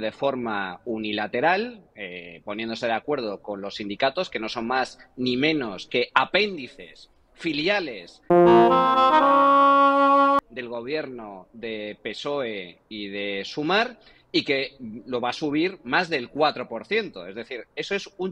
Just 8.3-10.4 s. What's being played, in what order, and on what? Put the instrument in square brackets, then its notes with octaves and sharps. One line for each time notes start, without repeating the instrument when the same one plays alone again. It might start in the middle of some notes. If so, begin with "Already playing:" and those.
Already playing: [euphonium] F3
[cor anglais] A#3
C4
C4
D#4
C#4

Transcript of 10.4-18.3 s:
del gobierno de PSOE y de Sumar, y que lo va a subir más del 4%. Es decir, eso es un